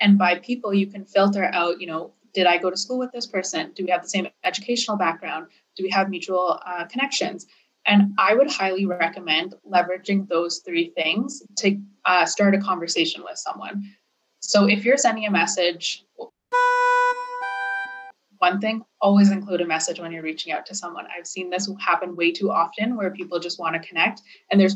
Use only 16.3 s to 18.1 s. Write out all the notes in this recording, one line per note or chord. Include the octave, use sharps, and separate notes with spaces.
B4
G5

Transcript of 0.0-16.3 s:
And by people, you can filter out, you know, did I go to school with this person? Do we have the same educational background? Do we have mutual uh, connections? And I would highly recommend leveraging those three things to uh, start a conversation with someone. So if you're sending a message,